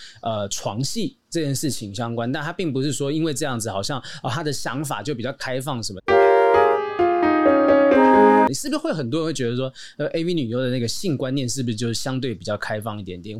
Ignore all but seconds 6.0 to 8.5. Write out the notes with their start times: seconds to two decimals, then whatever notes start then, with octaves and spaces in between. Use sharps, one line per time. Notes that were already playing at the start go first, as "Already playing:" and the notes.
6.07 F4 G4 A#4 C#5 F5
6.54 G#4
6.99 F4
7.23 D#4
7.46 C#4
7.68 C#4
7.91 C4 D#4 G#4 D#5
8.14 G#3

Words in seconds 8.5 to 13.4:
你是不是会很多人会觉得说呃 AV 女优的那个性观念是不是就是相对比较开放一点点？